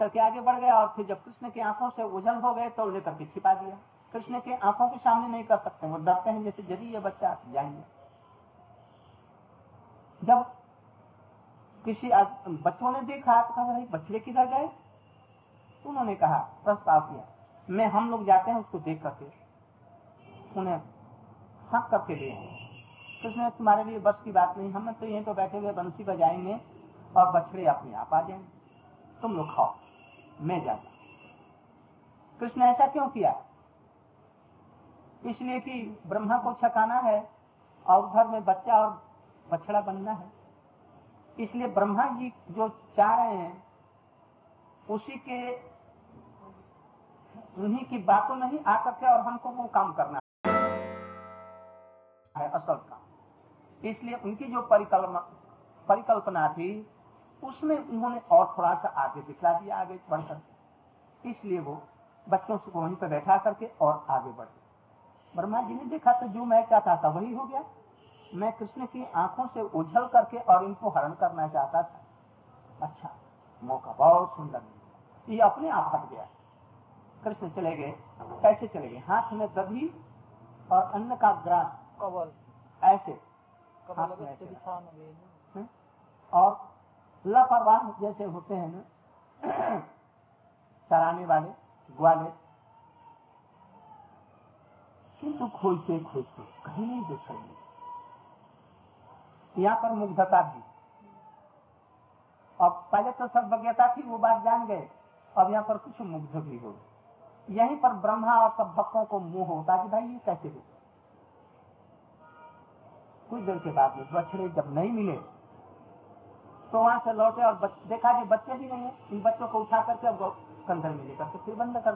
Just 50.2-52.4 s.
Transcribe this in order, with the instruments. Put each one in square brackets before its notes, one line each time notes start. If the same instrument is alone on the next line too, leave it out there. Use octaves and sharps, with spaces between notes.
[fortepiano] F#2 A3 C4 E5 E6